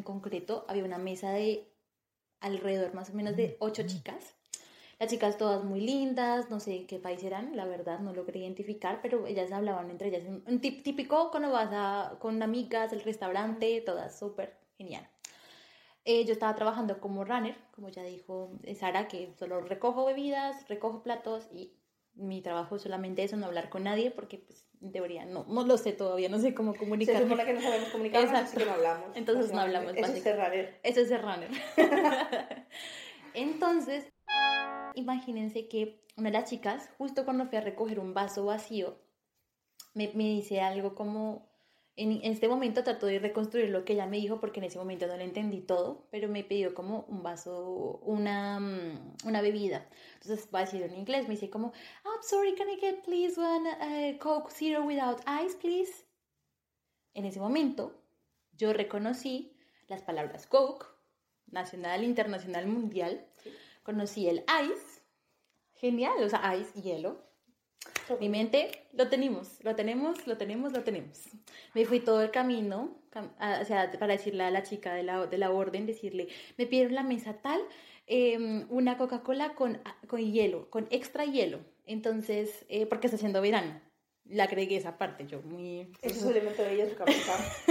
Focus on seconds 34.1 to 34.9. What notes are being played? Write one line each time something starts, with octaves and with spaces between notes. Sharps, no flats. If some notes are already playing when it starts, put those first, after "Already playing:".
A3 C#4 F#4 G#5